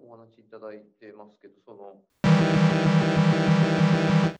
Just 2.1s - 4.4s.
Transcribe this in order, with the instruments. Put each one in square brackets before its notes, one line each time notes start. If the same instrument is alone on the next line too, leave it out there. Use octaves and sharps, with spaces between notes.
[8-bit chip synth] D#3 E3 G3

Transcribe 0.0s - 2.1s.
お話しいただいてますけどその